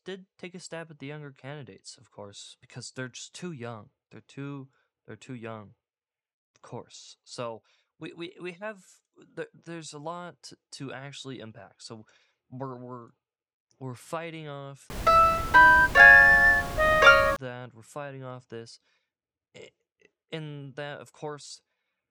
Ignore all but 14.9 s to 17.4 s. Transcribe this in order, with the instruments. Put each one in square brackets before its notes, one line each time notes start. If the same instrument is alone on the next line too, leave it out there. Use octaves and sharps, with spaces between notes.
[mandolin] E5
[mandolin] D#4 B5 [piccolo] G6
[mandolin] C#5 F5 G#5 [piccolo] A6
[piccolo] D#5
[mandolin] C#5 D6 F6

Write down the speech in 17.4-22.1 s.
that. We're fighting off this. And that, of course,